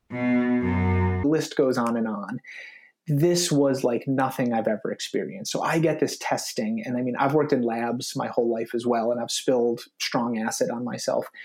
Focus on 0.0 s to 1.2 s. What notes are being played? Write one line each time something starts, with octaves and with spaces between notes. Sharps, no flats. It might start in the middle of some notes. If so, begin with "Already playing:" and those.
B2
F#2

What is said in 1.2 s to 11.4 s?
list goes on and on. This was like nothing I've ever experienced. So I get this testing, and I mean, I've worked in labs my whole life as well, and I've spilled strong acid on myself.